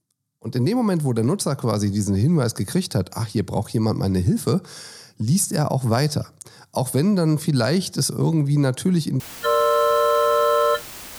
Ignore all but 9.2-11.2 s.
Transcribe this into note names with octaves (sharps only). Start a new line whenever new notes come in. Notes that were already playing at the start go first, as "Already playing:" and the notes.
A#4 D5 C6 E6